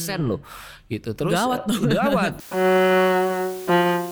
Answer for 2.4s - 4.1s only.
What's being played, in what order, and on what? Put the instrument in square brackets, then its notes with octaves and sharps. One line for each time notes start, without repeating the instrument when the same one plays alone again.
[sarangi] F#3
F3